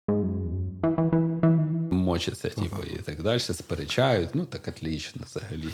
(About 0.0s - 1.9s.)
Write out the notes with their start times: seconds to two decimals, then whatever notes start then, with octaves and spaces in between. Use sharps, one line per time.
0.08 G#2
0.23 F#2
0.45 E2
0.53 F#2
0.83 E3
0.98 E3
1.12 E3
1.43 E3
1.58 D#3
1.73 E3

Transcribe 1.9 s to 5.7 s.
мочаться, типу, і так далі, сперечають. Ну, так отлично, взагалі.